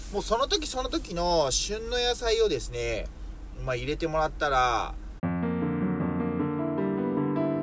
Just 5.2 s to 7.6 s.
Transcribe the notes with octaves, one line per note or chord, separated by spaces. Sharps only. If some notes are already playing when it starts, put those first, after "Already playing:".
F2
A#3
D3
F#3
F2
A#3
D3
E4
G3
B3
D3
E4